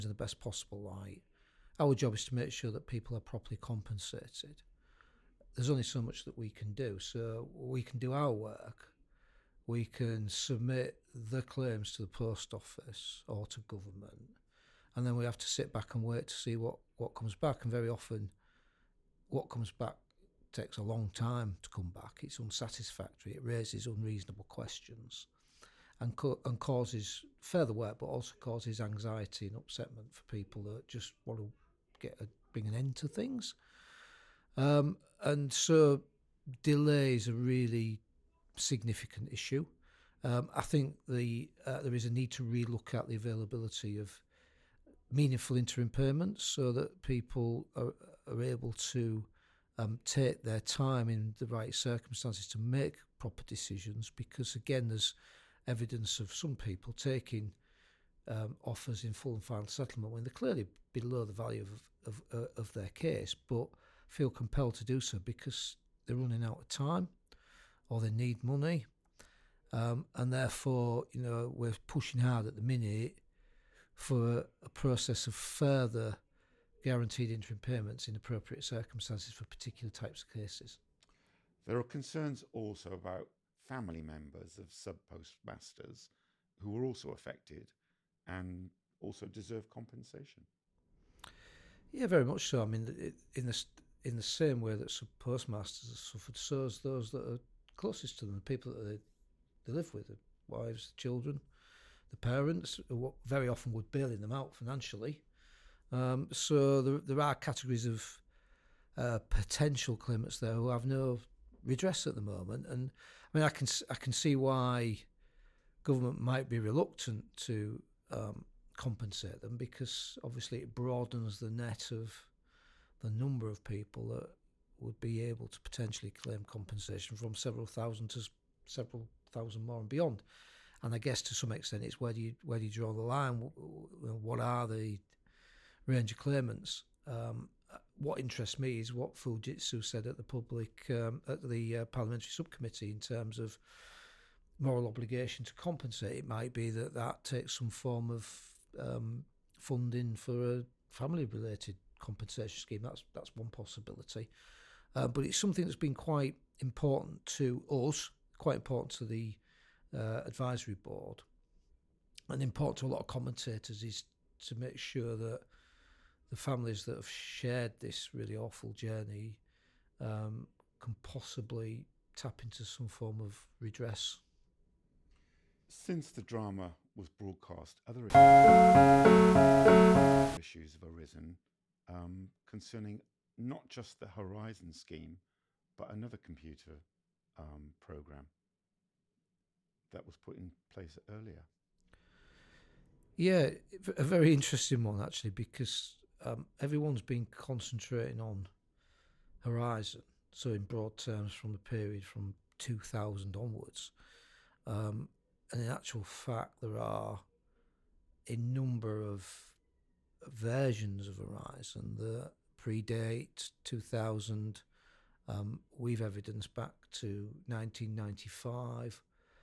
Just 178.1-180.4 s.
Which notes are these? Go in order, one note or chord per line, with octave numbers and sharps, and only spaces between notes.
C#3 F5
F#3 A3
C#3
F#3 A3
C#3 E5
F#3 A3
C#3